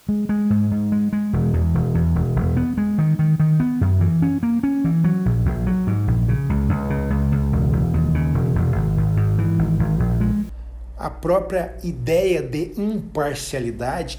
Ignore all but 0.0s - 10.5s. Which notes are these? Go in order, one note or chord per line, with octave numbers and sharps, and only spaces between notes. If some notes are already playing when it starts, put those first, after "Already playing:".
G#3
G#3
G#2
G#2
G#3
G#3
E1
E2
E1
E2
E1
E1
B3
G#3
D#3
D#3
D#3
B3
F#2
E3
C#4
A#3
C#4
E3
F#3
A#1
A#1
F#3
G#2
A#1
C#3
C#2
C#2
C#3
C#2
C#2
E1
E1
D#2
C#3
E1
E1
G#1
G#1
G#2
E3
G#1
G#1
A#1
G#3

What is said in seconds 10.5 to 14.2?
a própria ideia de imparcialidade,